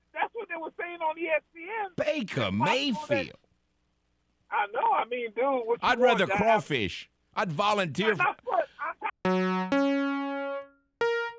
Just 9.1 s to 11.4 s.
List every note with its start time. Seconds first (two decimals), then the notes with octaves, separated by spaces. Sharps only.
9.25 F#3
9.72 C#4
11.01 A#4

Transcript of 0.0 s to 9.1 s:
that's what they were saying on ESPN. Baker Mayfield. I know. I mean, dude, what you I'd want rather to have- Crawfish. I'd volunteer for. That's what I,